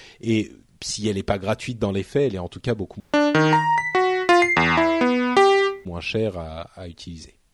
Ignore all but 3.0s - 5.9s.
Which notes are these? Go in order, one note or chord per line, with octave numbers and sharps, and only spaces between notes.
D4
D#3
A#5
B6
F#4
F4
C7
E2
E4
B3
G4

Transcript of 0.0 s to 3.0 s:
et si elle n'est pas gratuite dans les faits, elle est en tout cas beaucoup